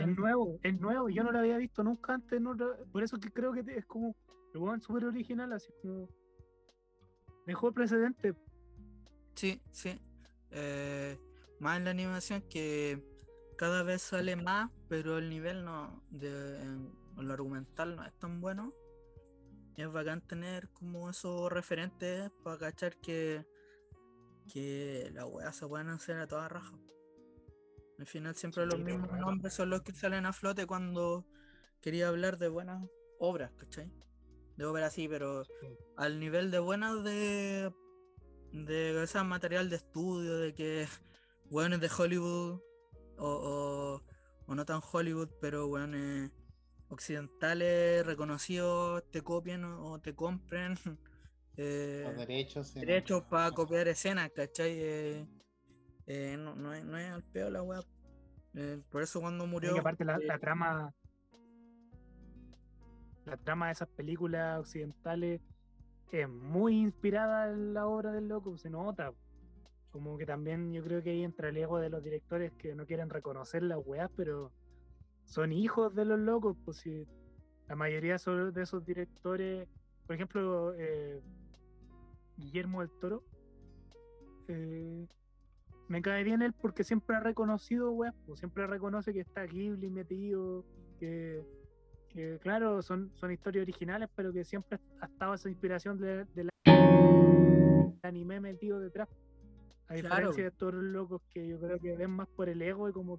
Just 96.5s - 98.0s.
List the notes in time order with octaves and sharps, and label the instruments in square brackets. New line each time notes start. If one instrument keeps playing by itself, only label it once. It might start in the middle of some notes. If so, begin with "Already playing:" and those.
[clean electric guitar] F2 D#3 F3 F#3 C#4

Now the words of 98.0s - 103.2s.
anime metido detrás. A Claro. diferencia de estos locos que yo creo que ven más por el ego y como